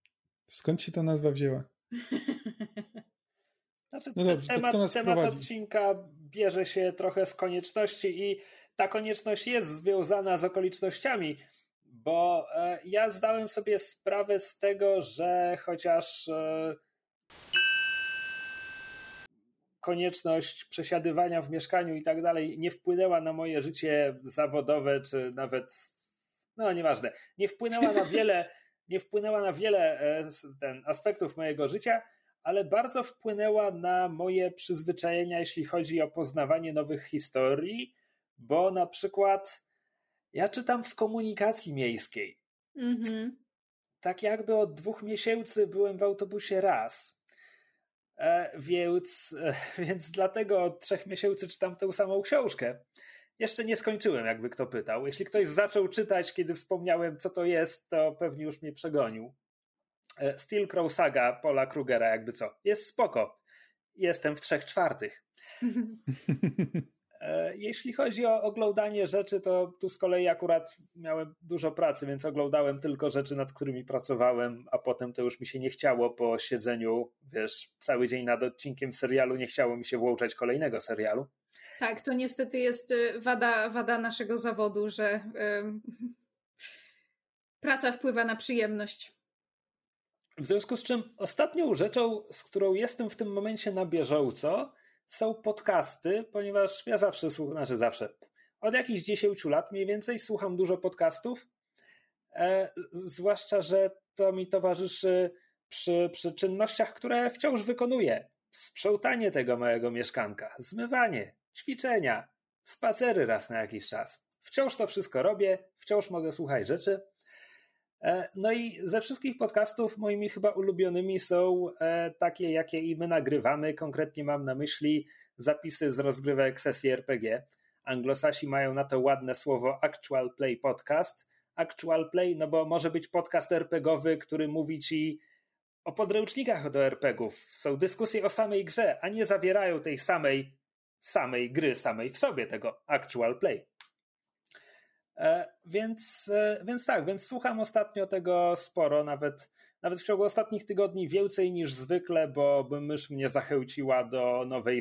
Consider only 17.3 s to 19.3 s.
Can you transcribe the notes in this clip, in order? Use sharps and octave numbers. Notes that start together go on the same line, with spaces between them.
G6 E7 F#7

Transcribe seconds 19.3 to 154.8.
konieczność przesiadywania w mieszkaniu i tak dalej nie wpłynęła na moje życie zawodowe, czy nawet, no nieważne, nie wpłynęła na wiele, nie wpłynęła na wiele e, ten, aspektów mojego życia, ale bardzo wpłynęła na moje przyzwyczajenia, jeśli chodzi o poznawanie nowych historii, bo na przykład ja czytam w komunikacji miejskiej. Mm-hmm. Tak jakby od dwóch miesięcy byłem w autobusie raz. E, więc, e, więc dlatego od trzech miesięcy czytam tę samą książkę. Jeszcze nie skończyłem, jakby kto pytał. Jeśli ktoś zaczął czytać, kiedy wspomniałem, co to jest, to pewnie już mnie przegonił. E, Steel Crow Saga Paula Krugera, jakby co. Jest spoko. Jestem w trzech czwartych. E, jeśli chodzi o oglądanie rzeczy, to tu z kolei akurat miałem dużo pracy, więc oglądałem tylko rzeczy, nad którymi pracowałem, a potem to już mi się nie chciało po siedzeniu, wiesz, cały dzień nad odcinkiem serialu, nie chciało mi się włączać kolejnego serialu. Tak, to niestety jest y, wada, wada naszego zawodu, że praca wpływa na przyjemność. W związku z czym ostatnią rzeczą, z którą jestem w tym momencie na bieżąco, są podcasty, ponieważ ja zawsze słucham, znaczy zawsze, od jakichś 10 lat mniej więcej słucham dużo podcastów, e, zwłaszcza, że to mi towarzyszy przy, przy czynnościach, które wciąż wykonuję. Sprzątanie tego małego mieszkanka, zmywanie, ćwiczenia, spacery raz na jakiś czas. Wciąż to wszystko robię, wciąż mogę słuchać rzeczy, no i ze wszystkich podcastów moimi chyba ulubionymi są e, takie, jakie i my nagrywamy. Konkretnie mam na myśli zapisy z rozgrywek sesji RPG. Anglosasi mają na to ładne słowo Actual Play Podcast. Actual Play, no bo może być podcast RPGowy, który mówi ci o podręcznikach do RPGów. Są dyskusje o samej grze, a nie zawierają tej samej, samej gry, samej w sobie tego Actual Play. E, więc, e, więc tak, więc słucham ostatnio tego sporo, nawet, nawet w ciągu ostatnich tygodni więcej niż zwykle, bo, bo mysz mnie zachęciła do nowej